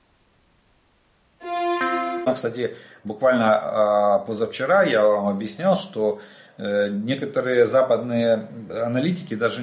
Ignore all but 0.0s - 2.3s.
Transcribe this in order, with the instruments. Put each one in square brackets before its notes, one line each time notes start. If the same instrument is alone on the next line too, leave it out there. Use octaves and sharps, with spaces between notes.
[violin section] F4
[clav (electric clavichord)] C4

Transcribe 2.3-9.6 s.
вам, кстати, буквально а, позавчера я вам объяснял, что некоторые западные аналитики даже